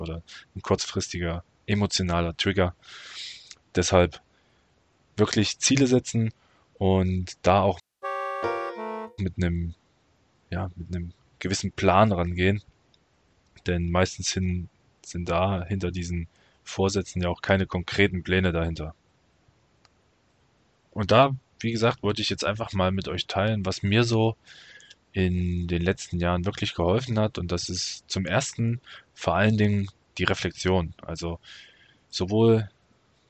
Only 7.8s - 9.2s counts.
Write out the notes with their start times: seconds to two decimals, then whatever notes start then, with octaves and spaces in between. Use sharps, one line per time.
8.03 G4 C#5
8.43 F4 A#4 B4
8.77 A3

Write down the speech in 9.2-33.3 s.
mit einem, ja, mit einem gewissen Plan rangehen. Denn meistens hin, sind da hinter diesen Vorsätzen ja auch keine konkreten Pläne dahinter. Und da, wie gesagt, wollte ich jetzt einfach mal mit euch teilen, was mir so in den letzten Jahren wirklich geholfen hat. Und das ist zum ersten vor allen Dingen die Reflexion. Also sowohl